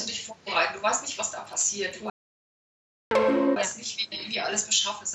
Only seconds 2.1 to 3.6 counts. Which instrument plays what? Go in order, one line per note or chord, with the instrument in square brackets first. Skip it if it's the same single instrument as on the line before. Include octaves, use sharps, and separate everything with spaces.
[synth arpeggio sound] A3 C5
[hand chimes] C#4 F4 C#5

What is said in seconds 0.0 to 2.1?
du dich vorbereiten? Du weißt nicht, was da passiert, du yeah.